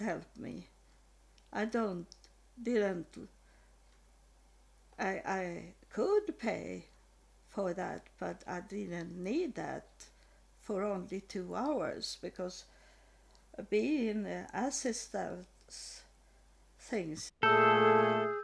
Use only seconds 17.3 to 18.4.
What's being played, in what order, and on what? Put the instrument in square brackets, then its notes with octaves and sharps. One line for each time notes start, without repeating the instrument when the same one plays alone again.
[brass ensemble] A#2 A3 [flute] G#4 [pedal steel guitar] A4 [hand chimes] E6 G6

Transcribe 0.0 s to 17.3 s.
help me. I don't, didn't, I, I could pay for that, but I didn't need that for only two hours because being assistants things.